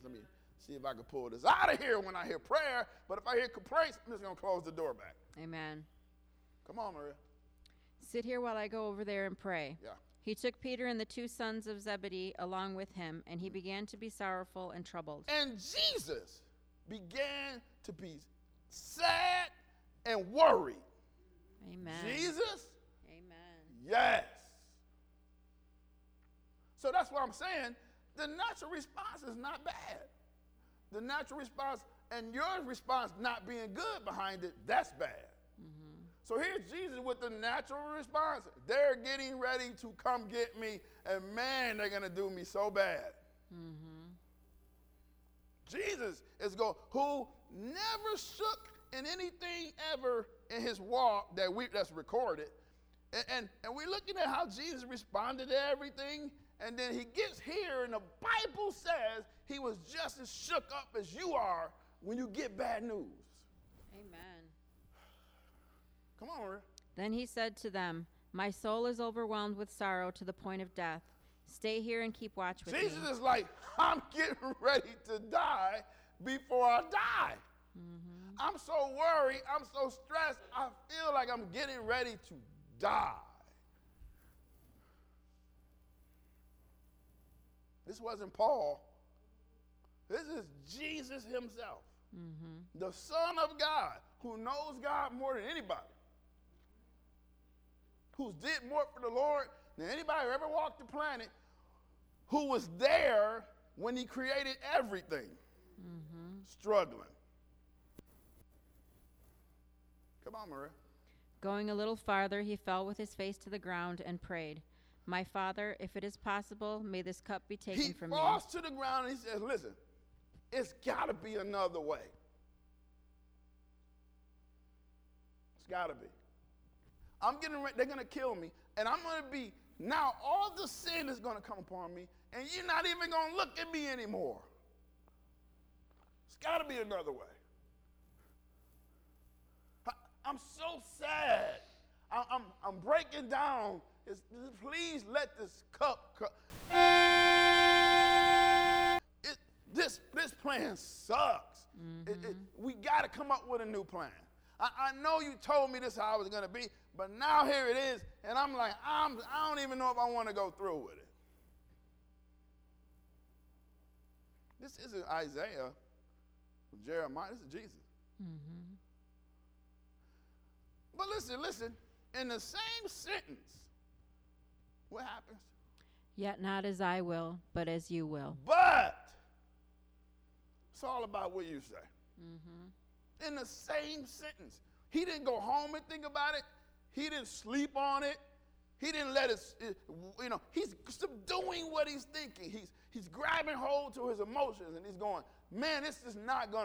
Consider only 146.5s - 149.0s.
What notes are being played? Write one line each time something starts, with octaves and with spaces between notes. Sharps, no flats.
F4 G5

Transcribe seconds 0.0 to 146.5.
Let me see if I can pull this out of here when I hear prayer. But if I hear complaints, I'm just gonna close the door back. Amen. Come on, Maria. Sit here while I go over there and pray. Yeah. He took Peter and the two sons of Zebedee along with him, and he mm. began to be sorrowful and troubled. And Jesus began to be sad and worried. Amen. Jesus? Amen. Yes. So that's what I'm saying. The natural response is not bad. The natural response and your response not being good behind it, that's bad. So here's Jesus with the natural response. They're getting ready to come get me, and man, they're going to do me so bad. Mm-hmm. Jesus is going, who never shook in anything ever in his walk that we that's recorded. And, and, and we're looking at how Jesus responded to everything. And then he gets here, and the Bible says he was just as shook up as you are when you get bad news. Amen. Come on, Maria. Then he said to them, My soul is overwhelmed with sorrow to the point of death. Stay here and keep watch with Jesus me. is like, I'm getting ready to die before I die. Mm-hmm. I'm so worried. I'm so stressed. I feel like I'm getting ready to die. This wasn't Paul. This is Jesus himself, mm-hmm. the Son of God, who knows God more than anybody, who's did more for the Lord than anybody who ever walked the planet, who was there when he created everything, mm-hmm. struggling. Come on, Maria. Going a little farther, he fell with his face to the ground and prayed, My Father, if it is possible, may this cup be taken He from me. He falls to the ground and he says, Listen, it's got to be another way. It's got to be. I'm getting ready, they're going to kill me, and I'm going to be, now all the sin is going to come upon me, and you're not even going to look at me anymore. It's got to be another way. I'm so sad. I- I'm, I'm breaking down. It's, please let this cup, co-